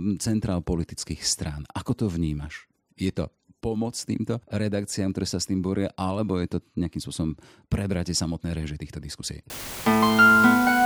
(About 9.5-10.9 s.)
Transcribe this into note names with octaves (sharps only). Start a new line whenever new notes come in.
A2
C6
F6
B3
F#5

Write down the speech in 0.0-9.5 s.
centrál politických strán. Ako to vnímaš? Je to pomoc týmto redakciám, ktoré sa s tým boria, alebo je to nejakým spôsobom prebrate samotnej reže týchto diskusí?